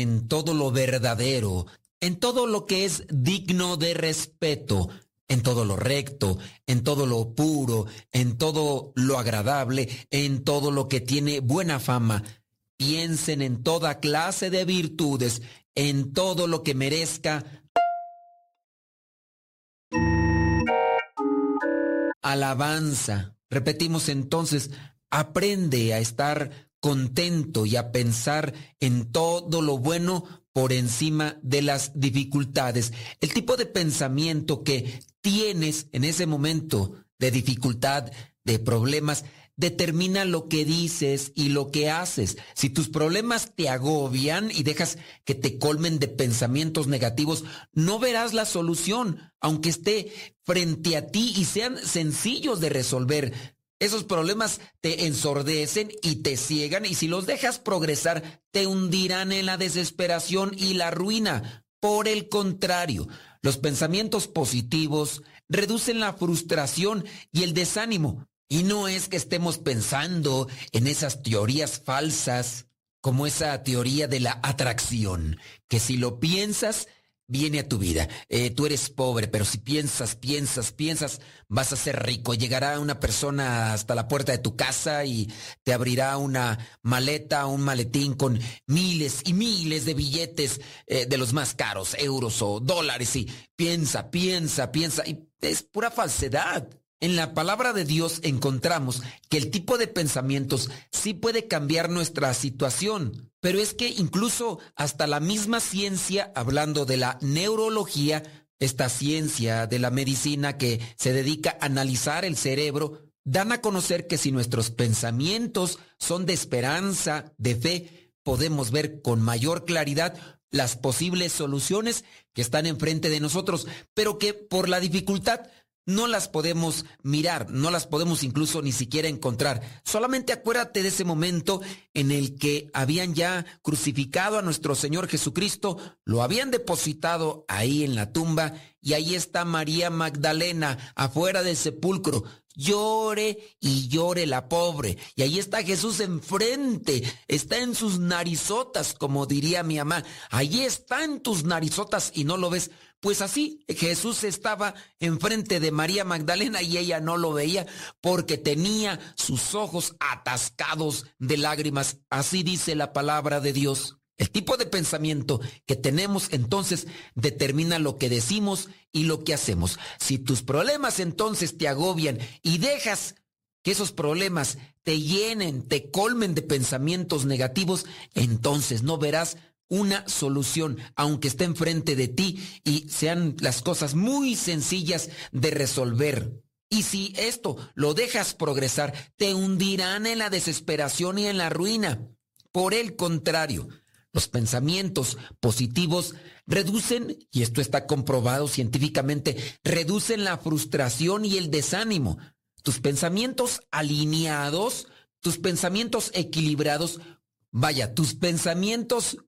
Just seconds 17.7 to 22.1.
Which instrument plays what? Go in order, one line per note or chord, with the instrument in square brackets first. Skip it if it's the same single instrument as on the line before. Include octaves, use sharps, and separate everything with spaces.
[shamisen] F5
[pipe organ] D#2 G#2 E3 E4 A5 A#6
A#4 C5 D#5 F#5 G5 A#5
C#4 D4 G#4
D4 E4 B4 C#5 D5